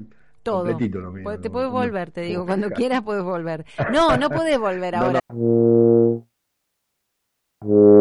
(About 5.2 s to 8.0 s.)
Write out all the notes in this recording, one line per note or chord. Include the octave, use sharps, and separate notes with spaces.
A#2
G#2